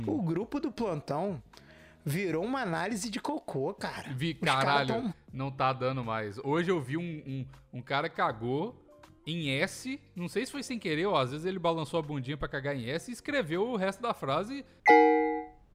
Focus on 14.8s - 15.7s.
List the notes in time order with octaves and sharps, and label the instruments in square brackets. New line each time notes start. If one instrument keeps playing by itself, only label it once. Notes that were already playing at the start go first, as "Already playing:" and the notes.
[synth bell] D#4 A#4 F#5 G#5 B6 C7